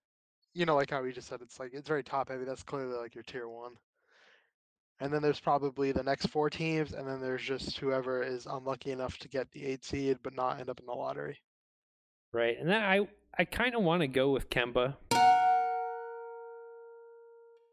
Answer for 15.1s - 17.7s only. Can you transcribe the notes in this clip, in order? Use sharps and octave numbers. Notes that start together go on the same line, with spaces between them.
A#4 F#5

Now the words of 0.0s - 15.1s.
you know, like how we just said, it's like it's very top heavy. That's clearly like your tier one. And then there's probably the next four teams, and then there's just whoever is unlucky enough to get the eight seed but not end up in the lottery. Right. And then I I kind of want to go with Kemba.